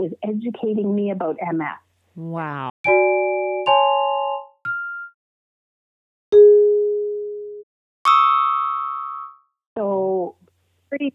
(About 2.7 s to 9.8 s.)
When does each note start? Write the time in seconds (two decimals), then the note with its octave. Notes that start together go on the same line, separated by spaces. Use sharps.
2.84 F#4 D5 G#5 D7
3.66 C#5 G#5 A5 C6 F7
4.65 F6
6.32 G#4
8.05 C#6 D#6 E6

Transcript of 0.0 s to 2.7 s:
was educating me about MS. Wow.